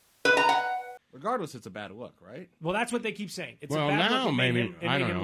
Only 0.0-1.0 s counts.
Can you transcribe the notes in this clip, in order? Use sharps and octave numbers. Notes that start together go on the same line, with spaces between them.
B4
A#5
F#5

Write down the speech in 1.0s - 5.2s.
Regardless, it's a bad look, right? Well, that's what they keep saying. It's Well, a bad now look. It made maybe- him, it I made don't him know.